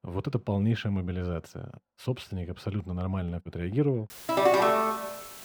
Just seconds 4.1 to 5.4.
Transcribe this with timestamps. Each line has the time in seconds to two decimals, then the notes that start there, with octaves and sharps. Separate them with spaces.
4.29 E4
4.37 G3
4.45 F#4
4.54 G3
4.62 A3